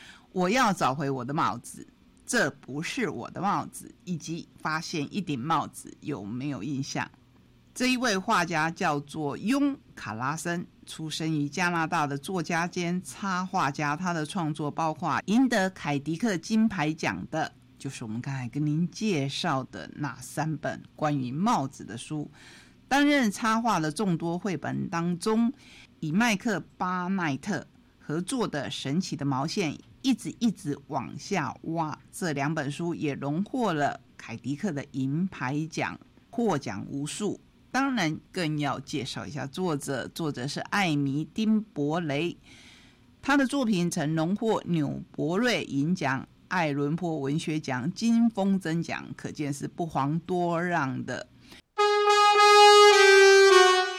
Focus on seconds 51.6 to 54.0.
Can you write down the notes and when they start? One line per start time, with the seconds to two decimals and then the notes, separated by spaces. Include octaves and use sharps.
51.77 G#4
52.07 G#4
52.35 G#4
52.92 G4
53.50 F#4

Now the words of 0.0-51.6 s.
我要找回我的帽子，这不是我的帽子，以及发现一顶帽子，有没有印象？这一位画家叫做雍卡拉森，出生于加拿大的作家兼插画家。他的创作包括赢得凯迪克金牌奖的，就是我们刚才跟您介绍的那三本关于帽子的书。担任插画的众多绘本当中，以麦克巴奈特合作的《神奇的毛线》一直一直往下挖，这两本书也荣获了凯迪克的银牌奖，获奖无数。当然，更要介绍一下作者。作者是艾米丁伯雷，他的作品曾荣获纽伯瑞银奖、艾伦坡文学奖、金风筝奖，可见是不遑多让的。